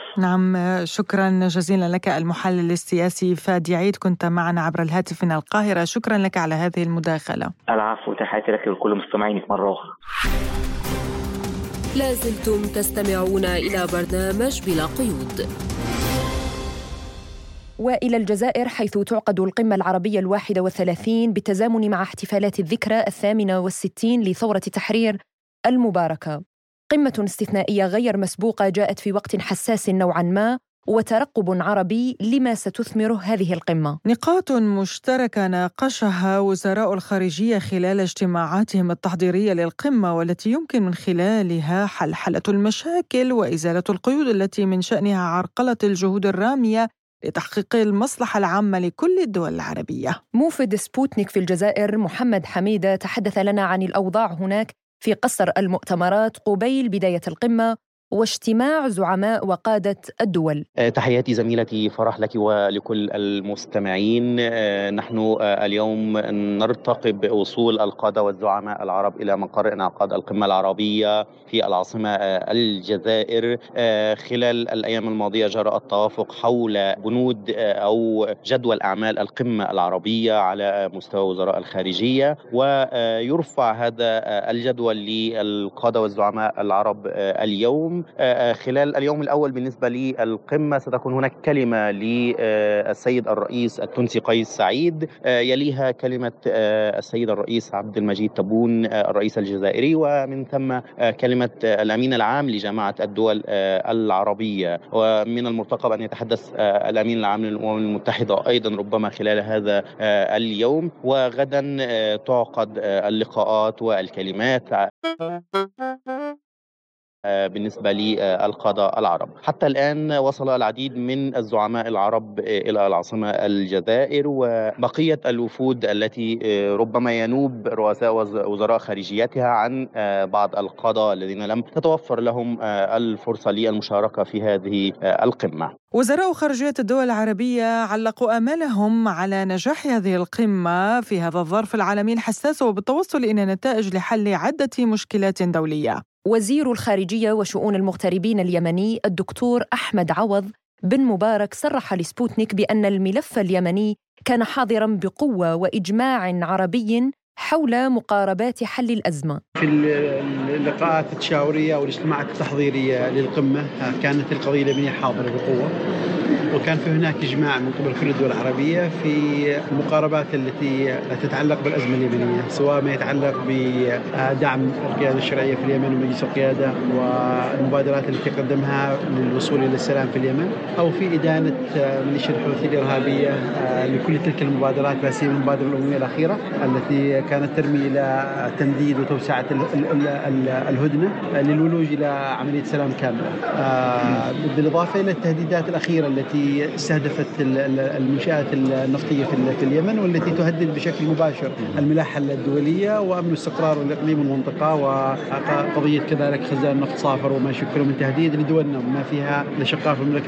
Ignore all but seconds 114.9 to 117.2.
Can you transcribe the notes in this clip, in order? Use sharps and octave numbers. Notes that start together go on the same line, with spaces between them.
E4
E3
F3
G3
C4
C4
D4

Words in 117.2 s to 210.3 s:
بالنسبة للقادة العرب. حتى الآن وصل العديد من الزعماء العرب إلى العاصمة الجزائر وبقية الوفود التي ربما ينوب رؤساء وزراء خارجيتها عن بعض القادة الذين لم تتوفر لهم الفرصة للمشاركة في هذه القمة. وزراء خارجية الدول العربية علقوا آمالهم على نجاح هذه القمة في هذا الظرف العالمي الحساس وبالتوصل إلى نتائج لحل عدة مشكلات دولية. وزير الخارجية وشؤون المغتربين اليمني الدكتور أحمد عوض بن مبارك صرح لسبوتنيك بأن الملف اليمني كان حاضرا بقوة وإجماع عربي حول مقاربات حل الأزمة. في اللقاءات التشاورية والاجتماعات التحضيرية للقمة كانت القضية اليمنية حاضرة بقوة. وكان في هناك إجماع من قبل كل الدول العربية في المقاربات التي تتعلق بالأزمة اليمنية سواء ما يتعلق بدعم القيادة الشرعية في اليمن ومجلس القيادة والمبادرات التي قدمها للوصول إلى السلام في اليمن أو في إدانة ميليشيا الحوثي الإرهابية لكل تلك المبادرات لا سيما المبادرة الأممية الأخيرة التي كانت ترمي إلى تمديد وتوسعة الهدنة للولوج إلى عملية سلام كاملة. آه، بالإضافة إلى التهديدات الأخيرة التي استهدفت المنشآت النفطية في اليمن والتي تهدد بشكل مباشر الملاحة الدولية وأمن واستقرار الإقليم والمنطقة وقضية كذلك خزان نفط صافر وما يشكله من تهديد لدولنا وما فيها الأشقاء في المملكة